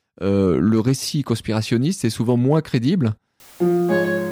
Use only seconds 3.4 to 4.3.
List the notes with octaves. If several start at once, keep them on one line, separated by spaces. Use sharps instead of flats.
F3
G#2 G#3 C#5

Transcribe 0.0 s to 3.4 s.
euh, le récit conspirationniste est souvent moins crédible